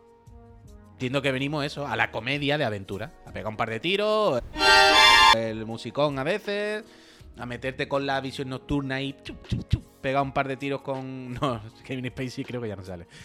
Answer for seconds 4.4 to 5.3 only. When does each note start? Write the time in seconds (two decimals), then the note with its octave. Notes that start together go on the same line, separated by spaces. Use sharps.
4.58 D#4 G4 A5 F6 G6 A#6
4.92 A5 A#5 C6 D6 G#6 A6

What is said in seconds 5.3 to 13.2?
el musicón a veces, a meterte con la visión nocturna y pega un par de tiros con. No, Kevin Spacey creo que ya no sale.